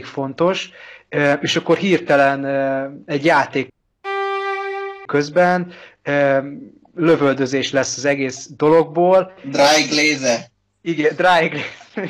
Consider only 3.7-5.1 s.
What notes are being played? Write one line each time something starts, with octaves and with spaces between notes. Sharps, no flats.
G4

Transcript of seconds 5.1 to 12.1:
közben eh, lövöldözés lesz az egész dologból, Dry Glazer. igen, dráig.